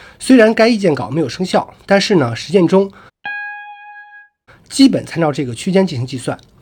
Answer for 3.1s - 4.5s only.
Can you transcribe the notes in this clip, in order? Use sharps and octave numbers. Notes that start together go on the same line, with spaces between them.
G#5